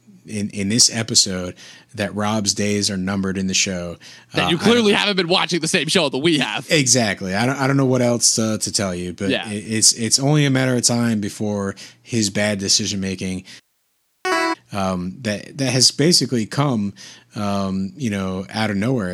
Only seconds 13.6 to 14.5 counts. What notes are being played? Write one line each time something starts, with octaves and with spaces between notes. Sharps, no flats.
F#4
E4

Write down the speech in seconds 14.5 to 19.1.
um, that that has basically come, um, you know, out of nowhere.